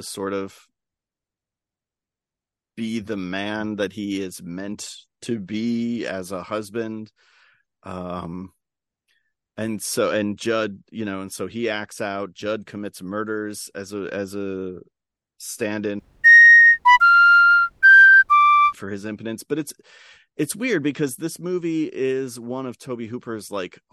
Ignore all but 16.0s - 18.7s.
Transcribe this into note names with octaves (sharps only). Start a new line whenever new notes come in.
A#6
B5
F6
G6
D6